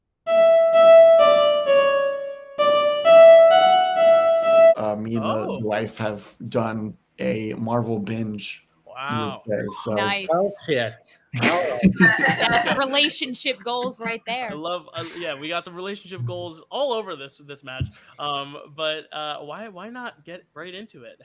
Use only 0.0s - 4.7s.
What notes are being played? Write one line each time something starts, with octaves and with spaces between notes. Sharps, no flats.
E5
E5
D5
C#5
D5
E5
F#5
E5
E5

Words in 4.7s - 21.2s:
Uh, me and Oh. the wife have done a Marvel binge. You Wow. say. So Nice. Shit! That's relationship goals right there. I love, uh, yeah, we got some relationship goals all over this this match. Um, but uh, why why not get right into it?